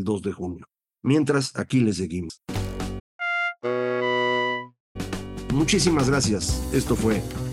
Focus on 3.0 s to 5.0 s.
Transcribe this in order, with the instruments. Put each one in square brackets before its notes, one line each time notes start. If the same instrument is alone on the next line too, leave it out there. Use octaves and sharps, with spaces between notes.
[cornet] F5
[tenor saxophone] B2 [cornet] C#4
[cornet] B5